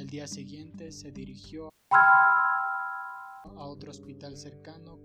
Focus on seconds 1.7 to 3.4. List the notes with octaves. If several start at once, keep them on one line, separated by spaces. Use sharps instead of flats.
G5 B5 C6 E6 F6 G#6